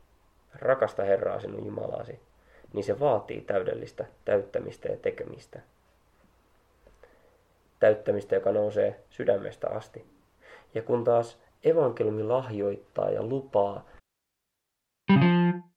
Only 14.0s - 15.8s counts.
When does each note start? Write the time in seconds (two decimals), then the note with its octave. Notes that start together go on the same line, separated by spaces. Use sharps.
15.09 G3
15.15 C#3
15.22 F3